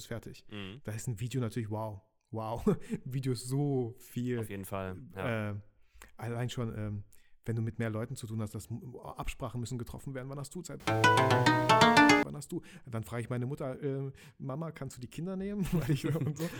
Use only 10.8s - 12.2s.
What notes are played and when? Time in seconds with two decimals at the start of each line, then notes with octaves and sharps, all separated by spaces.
10.87 A2
11.04 B4
11.17 C3
11.30 B2
11.46 D#4
11.69 A3
11.81 A#3
11.97 D4
12.09 G#4